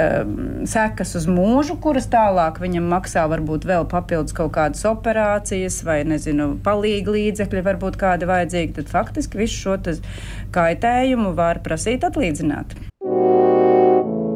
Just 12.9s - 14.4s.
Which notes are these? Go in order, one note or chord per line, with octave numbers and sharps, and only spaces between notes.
A#2 G3 C4 D#4 F#4
E2 C#3 E3 A3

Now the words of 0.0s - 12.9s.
sekas uz mūžu, kuras tālāk viņam maksā varbūt vēl papildus kaut kādas operācijas vai, nezinu, palīgi līdzekļi, varbūt kādi vajadzīgi, tad faktiski visu šo kaitējumu var prasīt atlīdzināt.